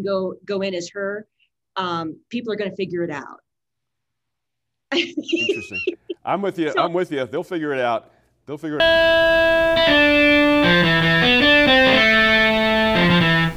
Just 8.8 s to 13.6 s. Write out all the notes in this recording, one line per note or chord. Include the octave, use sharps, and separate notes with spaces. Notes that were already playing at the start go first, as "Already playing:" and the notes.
Already playing: E4
E4
D4
F3
E3
E3
B3
D4
C4
G3
A3
F3
F3
E3